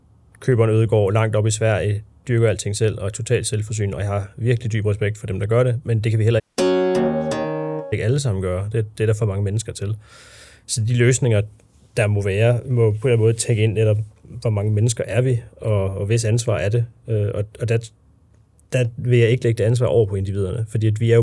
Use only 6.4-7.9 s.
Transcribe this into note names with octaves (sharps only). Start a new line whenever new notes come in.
F#3 C#4
D#2
D#3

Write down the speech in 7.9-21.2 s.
ikke alle sammen gøre. Det, det er der for mange mennesker til. Så de løsninger, der må være, må på en eller anden måde tække ind netop, hvor mange mennesker er vi, og, og hvis ansvar er det. Øh, og, og der der vil jeg ikke lægge det ansvar over på individerne, fordi at vi er jo